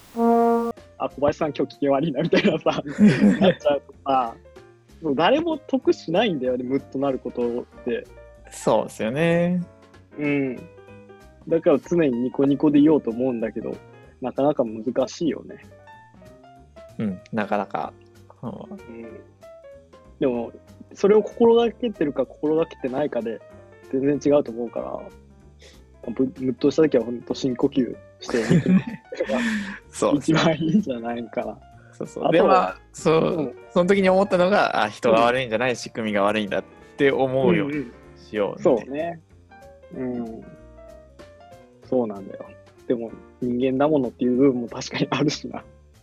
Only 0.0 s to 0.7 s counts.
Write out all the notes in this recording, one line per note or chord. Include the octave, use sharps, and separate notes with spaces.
A#3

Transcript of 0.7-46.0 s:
あ、小林さん今日機嫌悪いなみたいなさ、なっちゃうとさ、誰も得しないんだよね、ムッとなることって。そうですよね。うん。だから常にニコニコでいようと思うんだけど、なかなか難しいよね。うん、なかなか。うんうん。でも、それを心がけてるか心がけてないかで全然違うと思うから、ぶムッとした時は本当深呼吸して ね。一番いいんじゃないかな。そうそう。では、そう、うんその時に思ったのが、あ、人が悪いんじゃない、仕組みが悪いんだって思うようにんんしよう、そうね。うん。そうなんだよ。でも人間だものっていう部分も確かにあるしな。